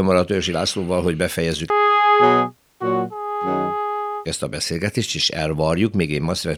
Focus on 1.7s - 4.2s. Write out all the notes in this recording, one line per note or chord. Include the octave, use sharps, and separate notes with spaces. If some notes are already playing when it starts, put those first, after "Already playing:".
Already playing: G#4
B2 F#3
A#2 F#3 F#4
G#4
F#2 D#3 F#3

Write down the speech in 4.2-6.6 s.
ezt a beszélgetést, és elvarjuk. Még én Maszret